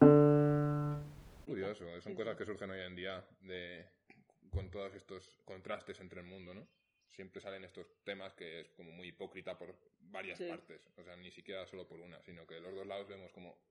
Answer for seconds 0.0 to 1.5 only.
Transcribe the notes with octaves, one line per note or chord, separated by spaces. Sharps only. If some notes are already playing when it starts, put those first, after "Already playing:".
D3